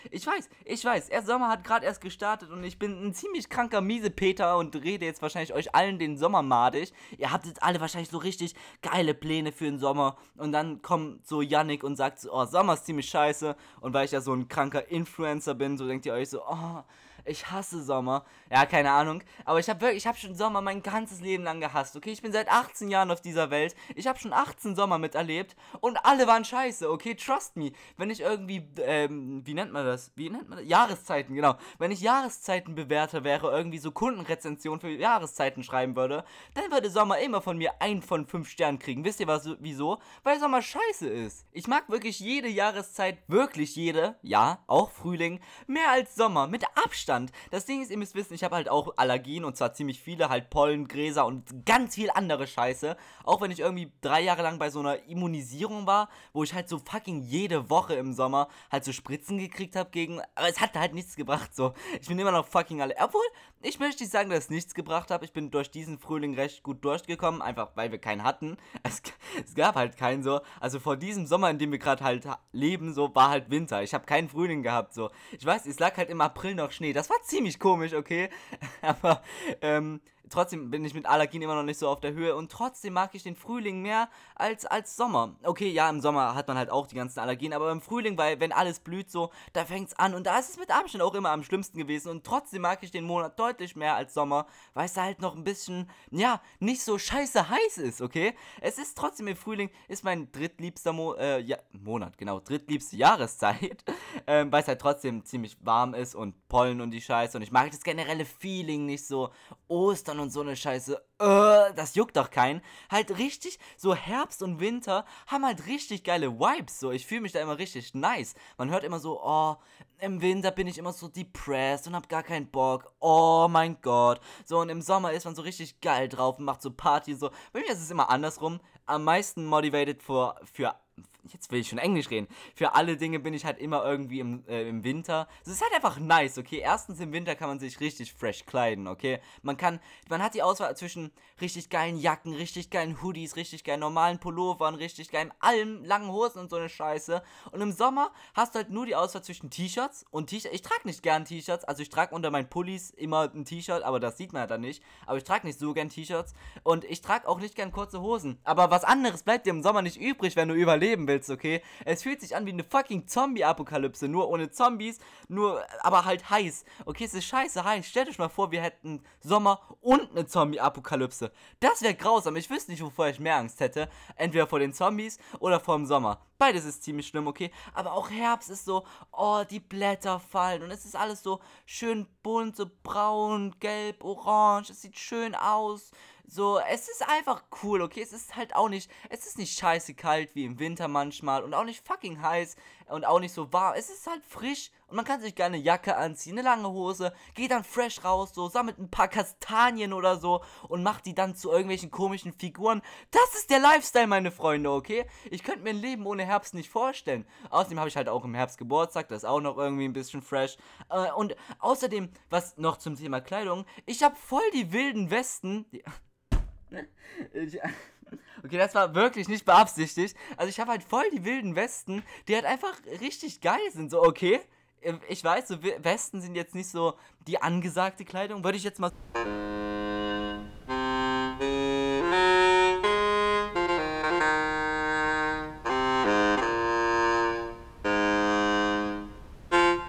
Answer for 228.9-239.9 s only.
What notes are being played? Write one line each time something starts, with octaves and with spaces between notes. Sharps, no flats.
A#2
G#2
C3
C#3
F3
F#3
G#3
F3
F3
D#3
D#3
F3
D#3
A#2
C3
G#2
C3
A#2
G#2
F3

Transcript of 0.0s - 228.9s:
Ich weiß, ich weiß. Der Sommer hat gerade erst gestartet und ich bin ein ziemlich kranker Miesepeter und rede jetzt wahrscheinlich euch allen den Sommer madig. Ihr habt jetzt alle wahrscheinlich so richtig geile Pläne für den Sommer. Und dann kommt so Yannick und sagt so, oh, Sommer ist ziemlich scheiße. Und weil ich ja so ein kranker Influencer bin, so denkt ihr euch so, oh, ich hasse Sommer. Ja, keine Ahnung. Aber ich habe wirklich, ich habe schon Sommer mein ganzes Leben lang gehasst, okay? Ich bin seit 18 Jahren auf dieser Welt. Ich habe schon 18 Sommer miterlebt und alle waren scheiße, okay? Trust me. Wenn ich irgendwie, ähm, wie nennt man das? Wie nennt man das? Jahreszeiten, genau. Wenn ich Jahreszeitenbewerter wäre, irgendwie so Kundenrezension für Jahreszeiten schreiben würde, dann würde Sommer immer von mir ein von fünf Sternen kriegen. Wisst ihr was, wieso? Weil Sommer scheiße ist. Ich mag wirklich jede Jahreszeit, wirklich jede, ja, auch Frühling, mehr als Sommer, mit Abstand. Das Ding ist, ihr müsst wissen, ich habe halt auch Allergien und zwar ziemlich viele, halt Pollen, Gräser und ganz viel andere Scheiße. Auch wenn ich irgendwie drei Jahre lang bei so einer Immunisierung war, wo ich halt so fucking jede Woche im Sommer halt so Spritzen gekriegt habe gegen, aber es hat halt nichts gebracht, so. Ich bin immer noch fucking alle, obwohl, ich möchte nicht sagen, dass es nichts gebracht hat. Ich bin durch diesen Frühling recht gut durchgekommen, einfach weil wir keinen hatten. Es, es gab halt keinen so. Also vor diesem Sommer, in dem wir gerade halt leben, so war halt Winter. Ich habe keinen Frühling gehabt, so. Ich weiß, es lag halt im April noch Schnee. Das war ziemlich komisch, okay? Aber ähm, trotzdem bin ich mit Allergien immer noch nicht so auf der Höhe und trotzdem mag ich den Frühling mehr als, als Sommer. Okay, ja, im Sommer hat man halt auch die ganzen Allergien, aber im Frühling, weil wenn alles blüht so, da fängt's an und da ist es mit Abstand auch immer am schlimmsten gewesen und trotzdem mag ich den Monat deutlich mehr als Sommer, weil es halt noch ein bisschen, ja, nicht so scheiße heiß ist, okay? Es ist trotzdem im Frühling, ist mein drittliebster Mo äh, ja, Monat, genau, drittliebste Jahreszeit, ähm, weil es halt trotzdem ziemlich warm ist und Pollen und die Scheiße und ich mag das generelle Feeling nicht so. Ostern und so eine Scheiße, äh, das juckt doch keinen. Halt richtig, so Herbst und Winter haben halt richtig geile Vibes, so. Ich fühle mich da immer richtig nice. Man hört immer so, oh, im Winter bin ich immer so depressed und hab gar keinen Bock. Oh mein Gott. So, und im Sommer ist man so richtig geil drauf und macht so Party so. Bei mir ist es immer andersrum. Am meisten motivated für, für jetzt will ich schon Englisch reden. Für alle Dinge bin ich halt immer irgendwie im, äh, im Winter. Es ist halt einfach nice, okay? Erstens im Winter kann man sich richtig fresh kleiden, okay? Man kann, man hat die Auswahl zwischen richtig geilen Jacken, richtig geilen Hoodies, richtig geilen normalen Pullovern, richtig geilen allem, langen Hosen und so eine Scheiße. Und im Sommer hast du halt nur die Auswahl zwischen T-Shirts und T-Shirts. Ich trage nicht gern T-Shirts, also ich trage unter meinen Pullis immer ein T-Shirt, aber das sieht man ja dann nicht. Aber ich trage nicht so gern T-Shirts und ich trage auch nicht gern kurze Hosen. Aber was anderes bleibt dir im Sommer nicht übrig, wenn du überleben willst willst, okay? Es fühlt sich an wie eine fucking Zombie-Apokalypse, nur ohne Zombies, nur, aber halt heiß. Okay, es ist scheiße heiß. Stellt euch mal vor, wir hätten Sommer und eine Zombie-Apokalypse. Das wäre grausam. Ich wüsste nicht, wovor ich mehr Angst hätte. Entweder vor den Zombies oder vor dem Sommer. Beides ist ziemlich schlimm, okay? Aber auch Herbst ist so, oh, die Blätter fallen und es ist alles so schön bunt, so braun, gelb, orange. Es sieht schön aus. So, es ist einfach cool, okay? Es ist halt auch nicht, es ist nicht scheiße kalt wie im Winter manchmal und auch nicht fucking heiß und auch nicht so warm. Es ist halt frisch und man kann sich gerne eine Jacke anziehen, eine lange Hose, geht dann fresh raus, so, sammelt ein paar Kastanien oder so und macht die dann zu irgendwelchen komischen Figuren. Das ist der Lifestyle, meine Freunde, okay? Ich könnte mir ein Leben ohne Herbst nicht vorstellen. Außerdem habe ich halt auch im Herbst Geburtstag, das ist auch noch irgendwie ein bisschen fresh. Äh, und außerdem, was noch zum Thema Kleidung, ich habe voll die wilden Westen. Die okay, das war wirklich nicht beabsichtigt. Also ich habe halt voll die wilden Westen, die halt einfach richtig geil sind. So, okay, ich weiß, so Westen sind jetzt nicht so die angesagte Kleidung, würde ich jetzt mal